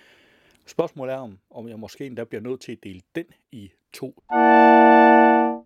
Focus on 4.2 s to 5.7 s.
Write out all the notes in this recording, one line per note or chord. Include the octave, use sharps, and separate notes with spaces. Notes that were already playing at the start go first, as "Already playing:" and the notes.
A#3 E4 D5 F#5 A5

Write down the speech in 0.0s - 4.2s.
Spørgsmålet er, om, om jeg måske endda bliver nødt til at dele den i to,